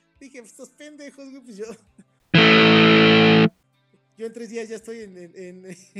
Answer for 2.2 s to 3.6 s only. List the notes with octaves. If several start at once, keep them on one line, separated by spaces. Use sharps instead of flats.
E3 A3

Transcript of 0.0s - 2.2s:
dije, pues, estos pendejos, güey, pues yo,